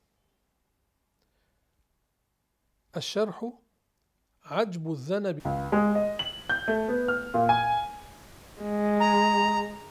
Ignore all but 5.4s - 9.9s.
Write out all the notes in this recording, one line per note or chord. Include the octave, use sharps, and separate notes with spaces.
C#2
G#3
D#5
F#7
G6
A3
B3
F6
A#2
G#5
G#3
A#5